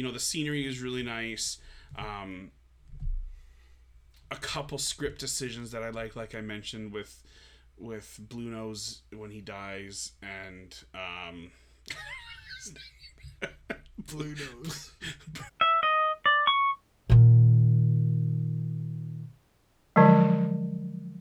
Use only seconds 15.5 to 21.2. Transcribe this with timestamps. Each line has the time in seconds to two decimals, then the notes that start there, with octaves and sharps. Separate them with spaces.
15.61 E5
15.83 D#5
16.26 D5
16.47 C#6
17.10 A#2 D#3
19.96 D3 F3 F#3 G#3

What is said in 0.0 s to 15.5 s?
know, the scenery is really nice. Um, a couple script decisions that I like, like I mentioned with with Blue Nose when he dies, and um, Blue nose,